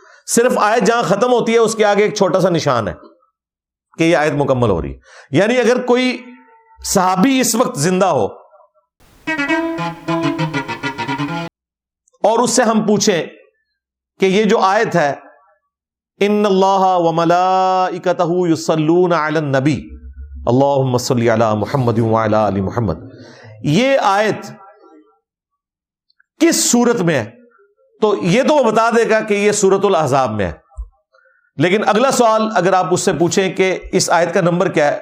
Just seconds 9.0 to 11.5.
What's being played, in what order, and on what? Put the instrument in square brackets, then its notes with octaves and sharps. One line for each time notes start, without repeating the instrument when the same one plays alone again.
[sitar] D#4
C#4
[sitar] D#4 [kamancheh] E4
[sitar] E3
[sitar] E3 [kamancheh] E4
[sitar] C#3
D#3
C3
A2
C3
A2
C3
C#3
E3